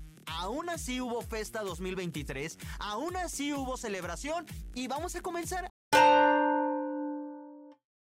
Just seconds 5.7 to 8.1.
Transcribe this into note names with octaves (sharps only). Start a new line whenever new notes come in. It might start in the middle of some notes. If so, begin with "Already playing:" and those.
D4 C5 A#5